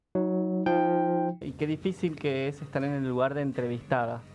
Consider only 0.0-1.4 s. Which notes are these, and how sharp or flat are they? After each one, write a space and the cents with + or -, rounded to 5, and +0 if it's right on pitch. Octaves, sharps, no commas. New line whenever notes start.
F#3 +0 D#4 +40
F3 +0 D#4 +25 G5 +5